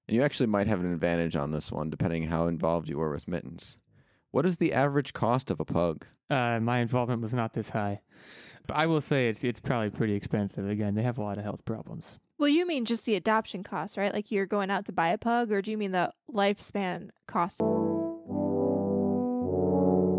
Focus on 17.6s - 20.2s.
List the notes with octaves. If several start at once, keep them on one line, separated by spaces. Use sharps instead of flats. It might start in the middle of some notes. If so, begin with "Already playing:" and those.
Already playing: G2 E3 A3
E4
G2 E3 G3 B3 D4
C#4
B3
F#2 D3 F#3
C#4